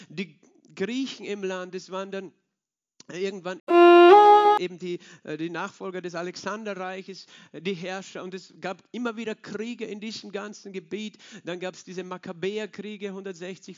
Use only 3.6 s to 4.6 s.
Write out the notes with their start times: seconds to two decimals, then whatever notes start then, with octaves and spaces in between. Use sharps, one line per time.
3.71 F4
4.11 G#4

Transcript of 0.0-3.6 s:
die Griechen im Land, es waren dann irgendwann